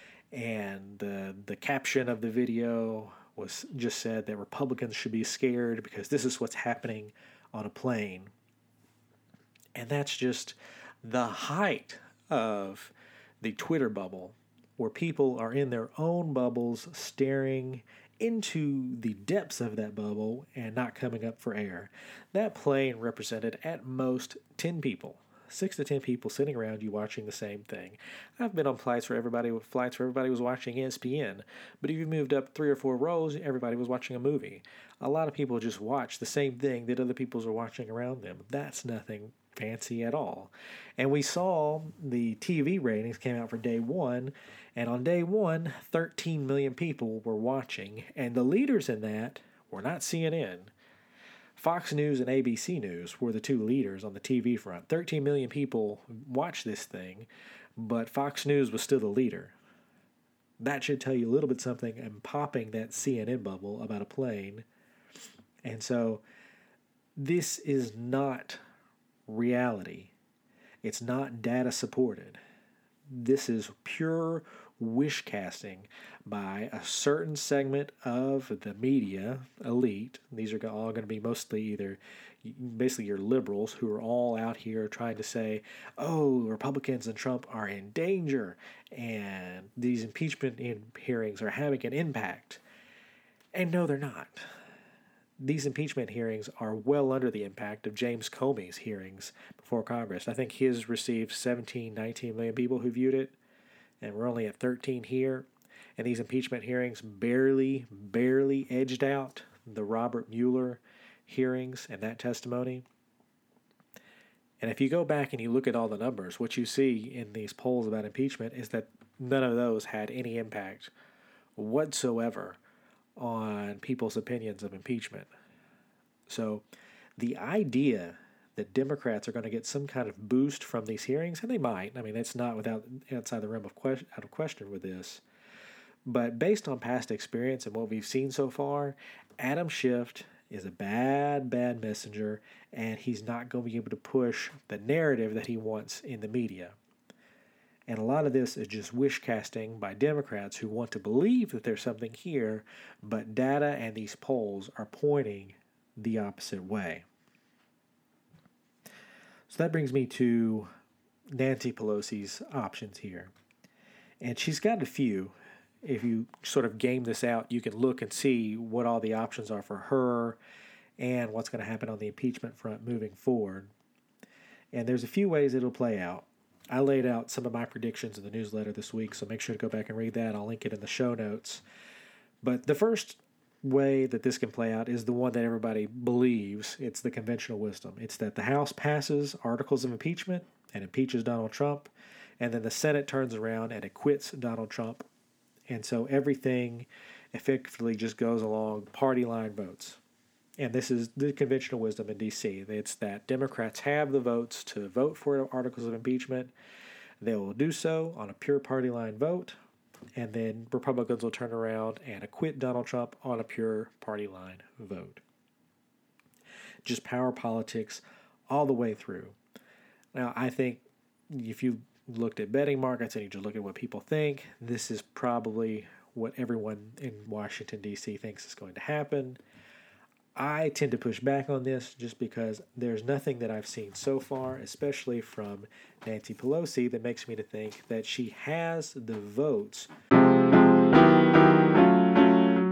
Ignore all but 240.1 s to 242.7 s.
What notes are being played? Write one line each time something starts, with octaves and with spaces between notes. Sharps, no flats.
C3 F3 G#3 C4
C3 F3 G#3 C4
D#3 F#3 B3 E4 G4
D#3 F#3 B3 E4 G4
F#3 A3 C#4 F4
F#3 A3 C#4 F4
F#3